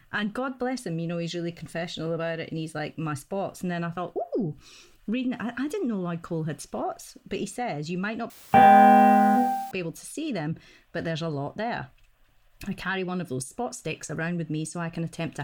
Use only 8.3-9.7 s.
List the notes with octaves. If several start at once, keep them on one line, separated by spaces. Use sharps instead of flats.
G#3 B3 G5